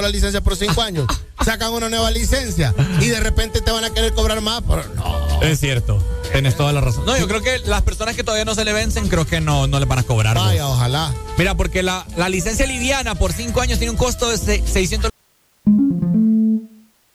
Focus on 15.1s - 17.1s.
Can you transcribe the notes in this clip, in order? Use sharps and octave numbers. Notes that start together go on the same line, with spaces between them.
G#3
C#4
F3
F3
A3